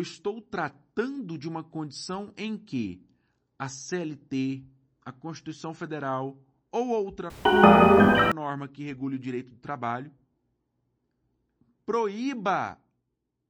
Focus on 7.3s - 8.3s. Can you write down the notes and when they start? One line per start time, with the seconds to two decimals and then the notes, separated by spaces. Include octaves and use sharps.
7.45 G#3 F#4 G5 A#5 F#6 F#7
7.63 F2 A#3 G#4 D5 D#6 D#7
7.81 G3
7.97 A1 B3 G6
8.15 E6 A#6 D7 F#7